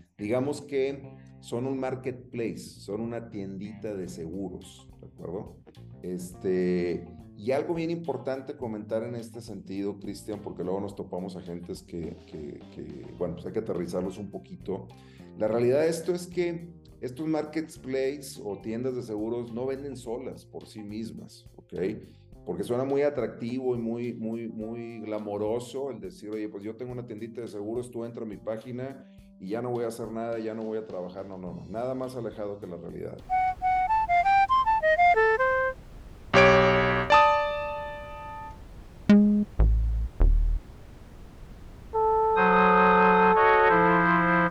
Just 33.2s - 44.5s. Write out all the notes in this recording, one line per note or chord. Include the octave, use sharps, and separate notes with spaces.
F#5
F#5
A5
F5
G5
C6
A5
D#5
F5
A4
C5
B1 G4 C#5 D7
D5 A5 D#6
G#3
A1
D#1
A4
F#3 C5 D#6
F#4 C#5 D#5
F3 E4 C5